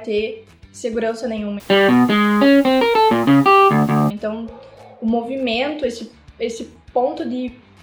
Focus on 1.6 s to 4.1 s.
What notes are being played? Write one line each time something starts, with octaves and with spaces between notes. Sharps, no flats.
G3
B2
G#3
C#4
C4
A#4
A4
A#2
C#3
G4
D2
D2